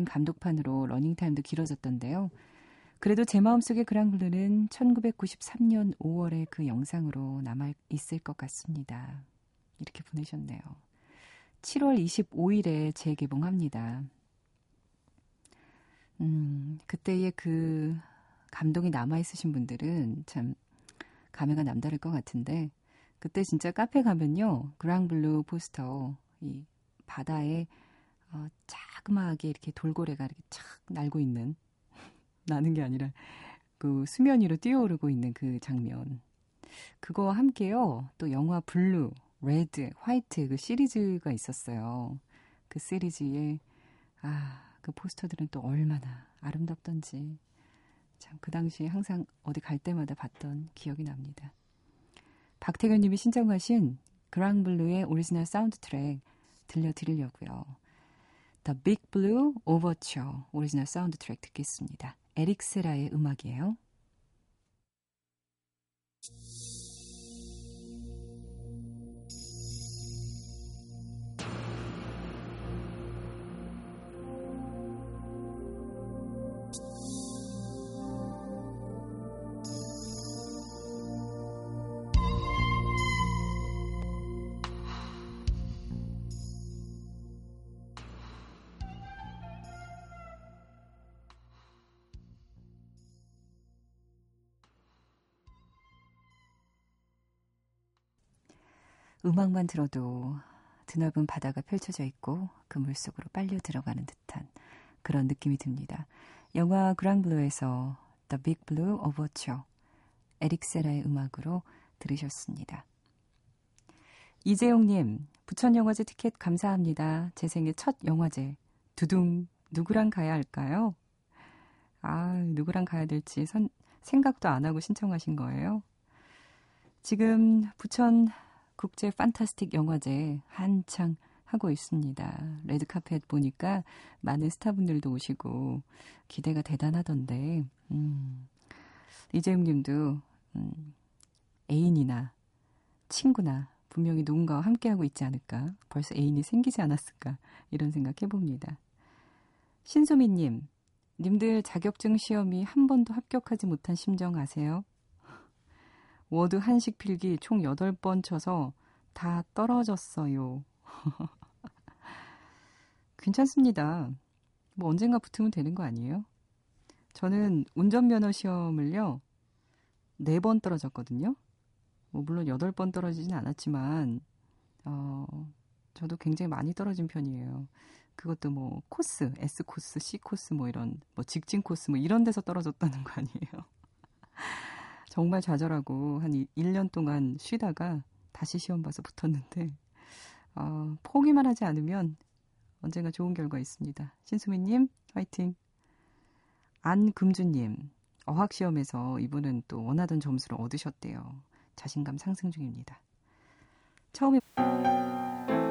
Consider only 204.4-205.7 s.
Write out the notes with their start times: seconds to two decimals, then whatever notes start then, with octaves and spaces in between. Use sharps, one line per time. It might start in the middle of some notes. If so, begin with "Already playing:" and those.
204.57 B2 F#3 C4 G5
204.85 G5
205.48 E3 A3 C4